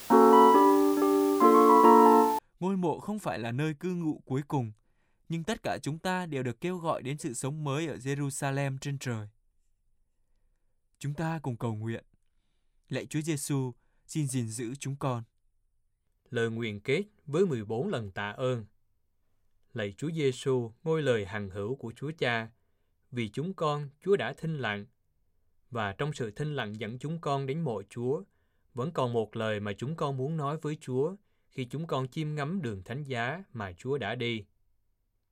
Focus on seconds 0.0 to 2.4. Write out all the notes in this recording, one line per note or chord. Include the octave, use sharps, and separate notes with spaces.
A#3 C#4 F#4 A4 A#5
B5
D4 G4
D4 G4
A#3 D4 F4 A4 C6
C#6
B5
A#3 D4 F4 A4 A#5
A5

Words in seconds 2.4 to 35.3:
ngôi mộ không phải là nơi cư ngụ cuối cùng, nhưng tất cả chúng ta đều được kêu gọi đến sự sống mới ở Jerusalem trên trời. Chúng ta cùng cầu nguyện. Lạy Chúa Giêsu, xin gìn giữ chúng con. Lời nguyện kết với 14 lần tạ ơn. Lạy Chúa Giêsu, ngôi lời hằng hữu của Chúa Cha, vì chúng con Chúa đã thinh lặng và trong sự thinh lặng dẫn chúng con đến mộ Chúa, vẫn còn một lời mà chúng con muốn nói với Chúa khi chúng con chiêm ngắm đường thánh giá mà Chúa đã đi.